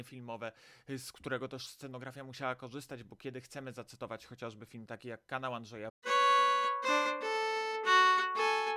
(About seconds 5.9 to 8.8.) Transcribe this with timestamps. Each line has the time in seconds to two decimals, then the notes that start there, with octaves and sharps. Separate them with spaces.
6.04 B4 C#5
6.83 D4 C5
7.22 A4
7.85 F#4
8.35 A4 G#5